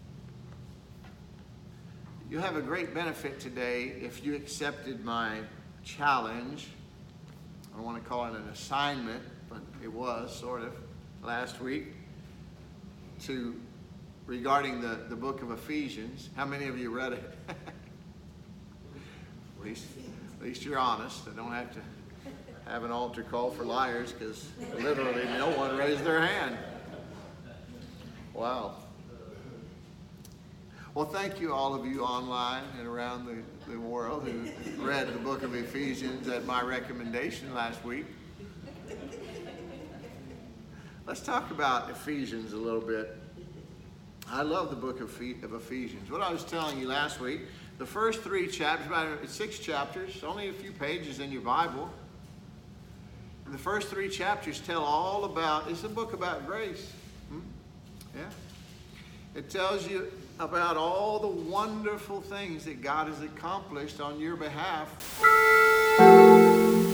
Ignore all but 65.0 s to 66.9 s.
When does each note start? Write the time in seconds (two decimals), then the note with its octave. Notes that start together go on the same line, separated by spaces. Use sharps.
65.23 A4 E6 F6 B6
65.98 F3 A3 G4 A#4 F#5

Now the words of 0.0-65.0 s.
You have a great benefit today if you accepted my challenge. I don't want to call it an assignment, but it was sort of last week to regarding the, the book of Ephesians. How many of you read it? at least at least you're honest. I don't have to have an altar call for liars because literally no one raised their hand. Wow. Well, thank you, all of you online and around the, the world who read the book of Ephesians at my recommendation last week. Let's talk about Ephesians a little bit. I love the book of Ephesians. What I was telling you last week, the first three chapters, about six chapters, only a few pages in your Bible. And the first three chapters tell all about, it's a book about grace. Hmm? Yeah. It tells you about all the wonderful things that God has accomplished on your behalf